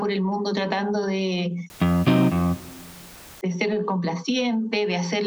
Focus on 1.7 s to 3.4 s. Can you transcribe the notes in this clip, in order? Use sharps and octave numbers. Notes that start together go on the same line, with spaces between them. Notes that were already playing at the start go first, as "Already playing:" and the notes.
F2
C3 F#3 C4 D#4
F2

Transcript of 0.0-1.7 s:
por el mundo tratando de,